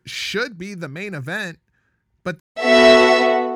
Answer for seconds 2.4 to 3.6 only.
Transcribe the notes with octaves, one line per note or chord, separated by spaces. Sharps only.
B3 F#4 A4 E5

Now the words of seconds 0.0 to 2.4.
should be the main event but